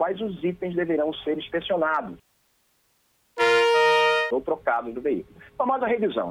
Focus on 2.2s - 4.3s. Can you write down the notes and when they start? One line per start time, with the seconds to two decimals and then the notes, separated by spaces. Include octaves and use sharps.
3.39 F4 A#4
3.76 D#5